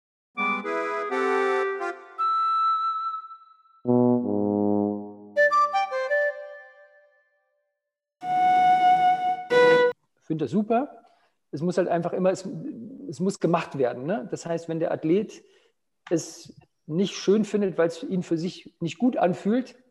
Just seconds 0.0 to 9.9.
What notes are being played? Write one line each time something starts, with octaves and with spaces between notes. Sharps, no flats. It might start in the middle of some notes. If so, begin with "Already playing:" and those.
G3 G#3 B3 D6
E4 G#4 B4
C4 G4 A4 F#5
F4 G4
E6
B2
G#2
D5
D6
G5
C5
D5
F#5
B4